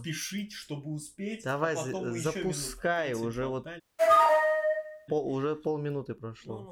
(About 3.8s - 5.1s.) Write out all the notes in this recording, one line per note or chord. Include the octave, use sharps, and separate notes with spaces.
E5
D#6
A#5
D#5